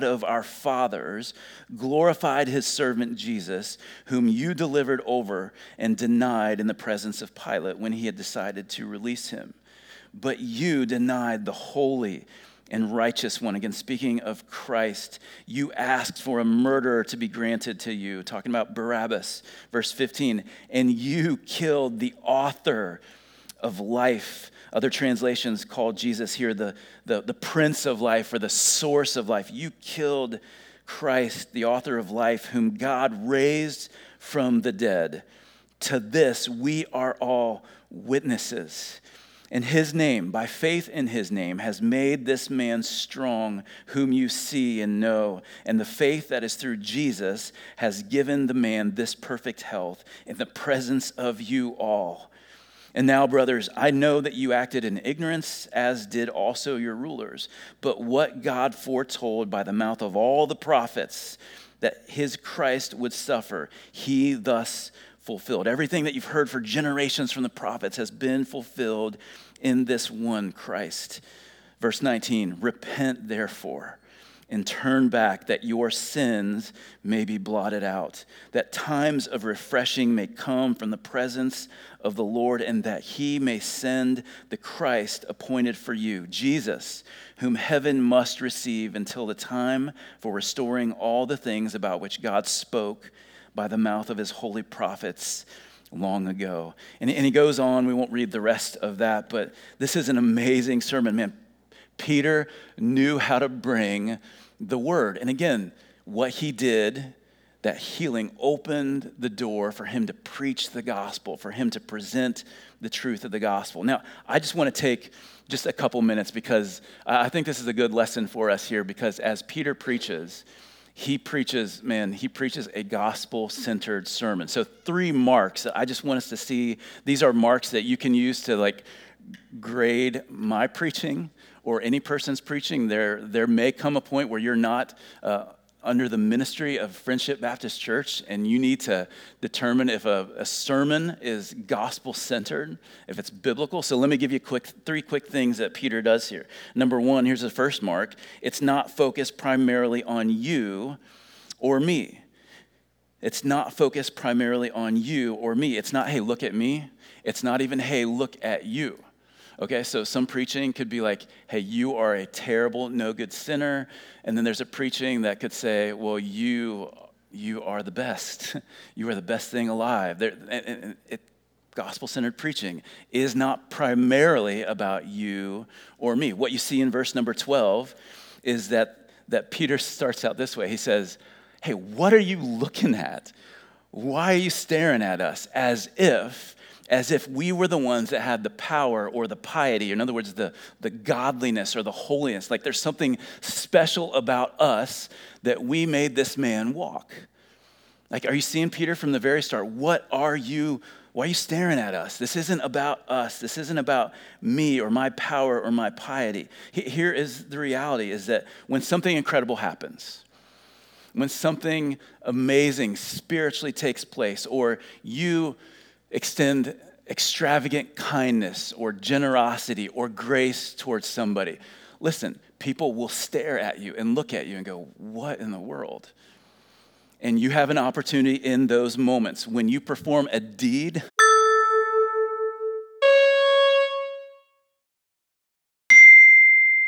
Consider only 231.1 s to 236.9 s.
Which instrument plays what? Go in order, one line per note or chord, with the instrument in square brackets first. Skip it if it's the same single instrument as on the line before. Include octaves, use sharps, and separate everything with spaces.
[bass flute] A4 [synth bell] E6 A6
[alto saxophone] C#5
[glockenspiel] C7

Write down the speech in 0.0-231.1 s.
of our fathers glorified his servant Jesus, whom you delivered over and denied in the presence of Pilate when he had decided to release him. But you denied the holy and righteous one. Again, speaking of Christ, you asked for a murderer to be granted to you, talking about Barabbas, verse 15, and you killed the author of life other translations call Jesus here the, the, the Prince of life or the source of life. You killed Christ, the author of life, whom God raised from the dead. To this, we are all witnesses. And his name, by faith in his name, has made this man strong, whom you see and know. And the faith that is through Jesus has given the man this perfect health in the presence of you all. And now, brothers, I know that you acted in ignorance, as did also your rulers. But what God foretold by the mouth of all the prophets that his Christ would suffer, he thus fulfilled. Everything that you've heard for generations from the prophets has been fulfilled in this one Christ. Verse 19 Repent, therefore and turn back that your sins may be blotted out, that times of refreshing may come from the presence of the Lord, and that he may send the Christ appointed for you, Jesus, whom heaven must receive until the time for restoring all the things about which God spoke by the mouth of his holy prophets long ago. And, and he goes on, we won't read the rest of that, but this is an amazing sermon. Man, Peter knew how to bring the word. And again, what he did, that healing opened the door for him to preach the gospel, for him to present the truth of the gospel. Now, I just want to take just a couple minutes because I think this is a good lesson for us here because as Peter preaches, he preaches, man, he preaches a gospel centered sermon. So, three marks I just want us to see. These are marks that you can use to like grade my preaching or any person's preaching, there, there may come a point where you're not uh, under the ministry of Friendship Baptist Church, and you need to determine if a, a sermon is gospel centered, if it's biblical. So let me give you quick, three quick things that Peter does here. Number one, here's the first mark it's not focused primarily on you or me. It's not focused primarily on you or me. It's not, hey, look at me. It's not even, hey, look at you. Okay, so some preaching could be like, hey, you are a terrible, no good sinner. And then there's a preaching that could say, well, you, you are the best. you are the best thing alive. There, gospel centered preaching is not primarily about you or me. What you see in verse number 12 is that, that Peter starts out this way. He says, Hey, what are you looking at? Why are you staring at us as if as if we were the ones that had the power or the piety, or in other words, the, the godliness or the holiness. Like there's something special about us that we made this man walk. Like, are you seeing Peter from the very start? What are you, why are you staring at us? This isn't about us. This isn't about me or my power or my piety. Here is the reality is that when something incredible happens, when something amazing spiritually takes place, or you extend extravagant kindness or generosity or grace towards somebody, listen, people will stare at you and look at you and go, What in the world? And you have an opportunity in those moments when you perform a deed